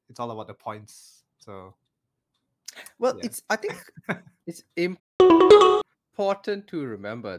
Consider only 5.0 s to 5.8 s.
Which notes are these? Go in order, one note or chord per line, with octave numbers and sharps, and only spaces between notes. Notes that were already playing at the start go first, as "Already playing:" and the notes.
F#4
E4
F#4
G#4
F#4